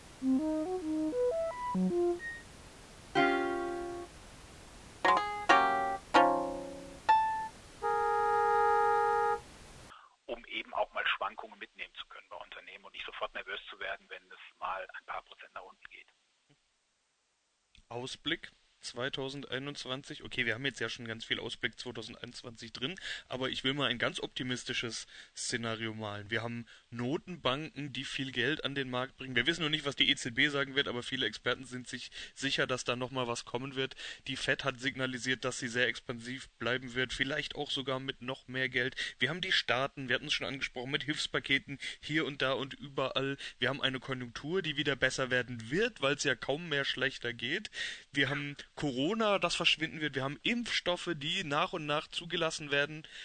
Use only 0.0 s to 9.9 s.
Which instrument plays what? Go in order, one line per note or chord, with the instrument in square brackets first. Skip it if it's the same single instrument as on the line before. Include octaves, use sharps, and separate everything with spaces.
[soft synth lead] C4
D#4
F#4
D#4
B4
E5
B5
F#3
F4
A#6
[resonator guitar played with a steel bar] C#4 F4 G4
[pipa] F#3 G#3
G#4
F#3 A#3 C#4 G4
F3 C#4 D#4
A5
[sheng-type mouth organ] G#4 A#4